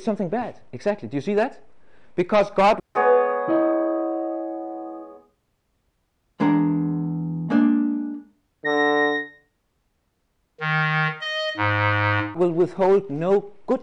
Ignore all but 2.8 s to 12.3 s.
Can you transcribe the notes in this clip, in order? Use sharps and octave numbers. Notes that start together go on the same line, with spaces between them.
G#3 B3 C#5
E4 D#5
E2 G#3 D4 A#4 A#5
G#3 A#3 D4
D3 A#6
D#3
D#5
G#2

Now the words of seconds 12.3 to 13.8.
will withhold no good